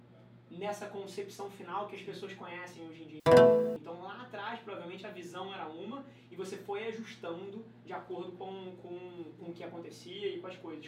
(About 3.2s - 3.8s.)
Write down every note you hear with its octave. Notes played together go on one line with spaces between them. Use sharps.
E3
B2
A3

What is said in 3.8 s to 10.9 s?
Então lá atrás provavelmente a visão era uma e você foi ajustando de acordo com, com, com o que acontecia e com as coisas.